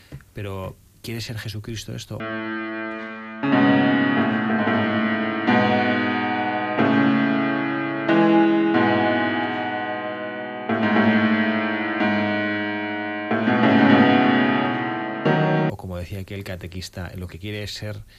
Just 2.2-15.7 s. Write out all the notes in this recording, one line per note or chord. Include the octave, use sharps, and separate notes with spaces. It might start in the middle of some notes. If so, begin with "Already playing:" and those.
Already playing: A2
C#3
G#2 B2
A2
A2
G#2
A2
G#2 B2
A2 C#3
E3 G#3
G#2 B2
A2
G#2
A2
G#2
A2
G#2 B2
A2 C#3
G#2
B2
A2
D#3 F#3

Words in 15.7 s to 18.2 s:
O como decía aquel catequista, lo que quiere es ser